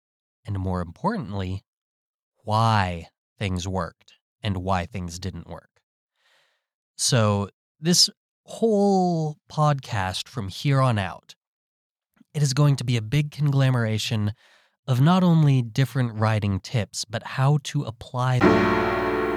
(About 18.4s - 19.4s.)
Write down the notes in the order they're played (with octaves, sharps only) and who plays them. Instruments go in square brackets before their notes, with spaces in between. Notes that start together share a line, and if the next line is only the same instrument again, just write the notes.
[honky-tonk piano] A#1 G2 F#3 A3